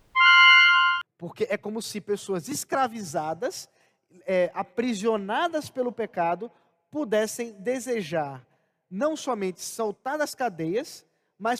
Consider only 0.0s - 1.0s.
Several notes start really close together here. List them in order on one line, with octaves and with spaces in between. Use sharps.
C6 F6 F#6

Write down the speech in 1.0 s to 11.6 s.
Porque é como se pessoas escravizadas, é, aprisionadas pelo pecado, pudessem desejar não somente soltar das cadeias, mas